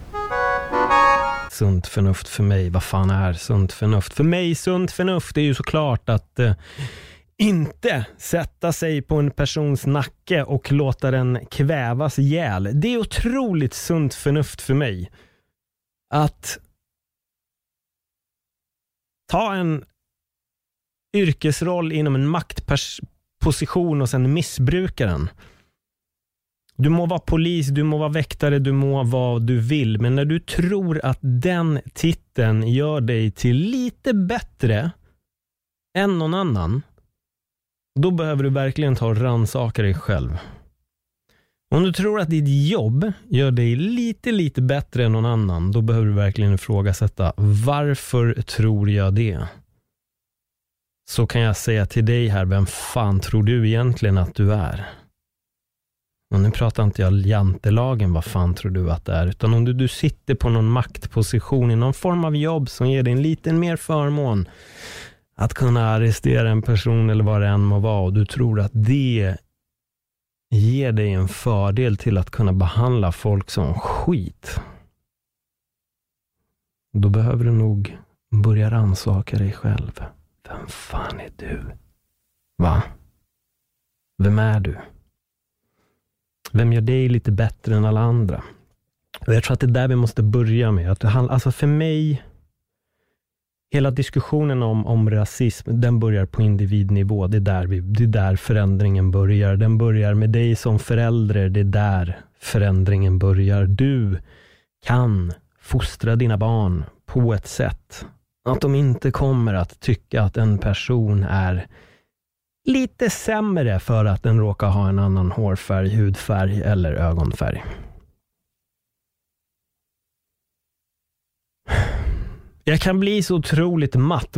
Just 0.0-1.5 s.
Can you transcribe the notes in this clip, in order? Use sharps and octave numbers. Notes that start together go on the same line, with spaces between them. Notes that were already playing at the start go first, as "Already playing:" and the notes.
G#4
B4 C#5 F#5
B3 D4 F4 F#4 B4
C#5 G#5 A#5 C#6 D#6
F6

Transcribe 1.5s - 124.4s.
sunt förnuft för mig. Vad fan är sunt förnuft? För mig, sunt förnuft är ju såklart att eh, inte sätta sig på en persons nacke och låta den kvävas ihjäl. Det är otroligt sunt förnuft för mig. Att ta en yrkesroll inom en maktposition och sen missbruka den. Du må vara polis, du må vara väktare, du må vara vad du vill, men när du tror att den titeln gör dig till lite bättre än någon annan, då behöver du verkligen ta och rannsaka dig själv. Om du tror att ditt jobb gör dig lite, lite bättre än någon annan, då behöver du verkligen ifrågasätta varför tror jag det? Så kan jag säga till dig här, vem fan tror du egentligen att du är? Och nu pratar inte jag jantelagen, vad fan tror du att det är? Utan om du, du sitter på någon maktposition i någon form av jobb som ger dig en liten mer förmån, att kunna arrestera en person eller vad det än må vara och du tror att det ger dig en fördel till att kunna behandla folk som skit. Då behöver du nog börja rannsaka dig själv. Vem fan är du? Va? Vem är du? Vem gör dig lite bättre än alla andra? Och jag tror att det är där vi måste börja med. Att det handlar, alltså för mig hela diskussionen om, om rasism, den börjar på individnivå. Det är, där vi, det är där förändringen börjar. Den börjar med dig som förälder. Det är där förändringen börjar. Du kan fostra dina barn på ett sätt att de inte kommer att tycka att en person är lite sämre för att den råkar ha en annan hårfärg, hudfärg eller ögonfärg. Jag kan bli så otroligt matt